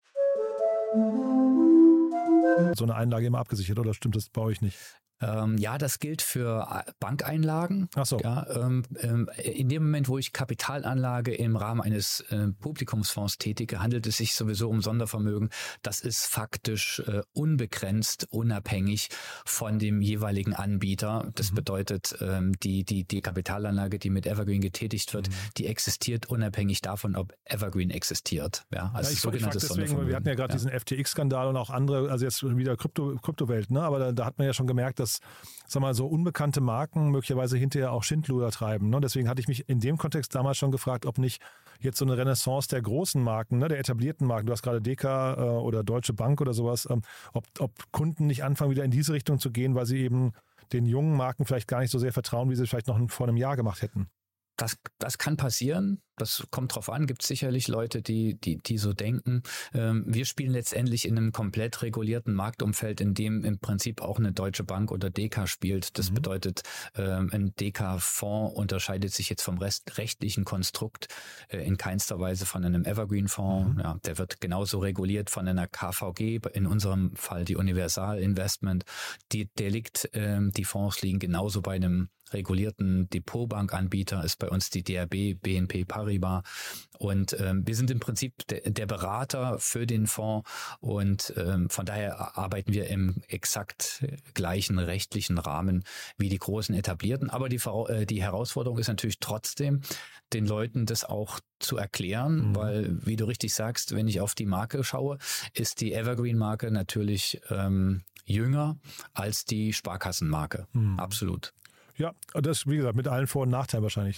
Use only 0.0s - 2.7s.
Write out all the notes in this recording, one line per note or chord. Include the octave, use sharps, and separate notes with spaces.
C#5
A4
E5
A3
C4
E4
F5
E4
C5
F3